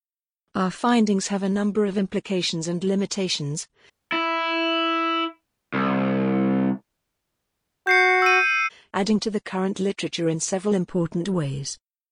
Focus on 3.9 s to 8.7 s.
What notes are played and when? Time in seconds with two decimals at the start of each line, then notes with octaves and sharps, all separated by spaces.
4.12 E4
5.74 C2
7.87 F#4 G6 C7 C#7
8.22 E6 D#7